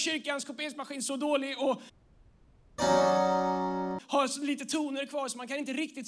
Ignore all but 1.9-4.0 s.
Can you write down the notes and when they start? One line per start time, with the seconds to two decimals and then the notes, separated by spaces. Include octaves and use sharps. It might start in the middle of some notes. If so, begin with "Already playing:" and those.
2.79 F#3 C#4 D#4 D5